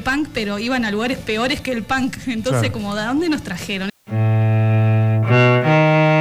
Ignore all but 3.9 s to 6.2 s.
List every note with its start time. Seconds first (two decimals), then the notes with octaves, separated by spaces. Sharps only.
4.09 A2
5.26 B2
5.65 D#3